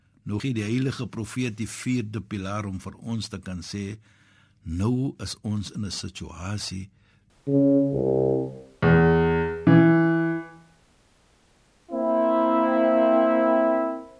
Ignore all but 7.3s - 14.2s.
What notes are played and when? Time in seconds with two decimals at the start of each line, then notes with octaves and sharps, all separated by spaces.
7.48 C#3
7.93 C2
8.82 E2
9.67 E3
11.91 A#3 C4 E4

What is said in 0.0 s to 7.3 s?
nou gee die heilige profeet die vierde pilaar om vir ons te kan sê nou is ons in 'n situasie